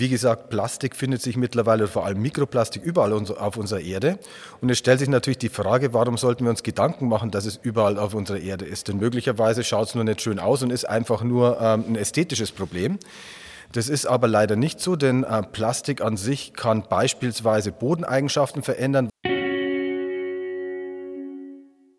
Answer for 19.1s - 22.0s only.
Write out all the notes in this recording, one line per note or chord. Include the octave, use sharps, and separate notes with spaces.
C#4 F#4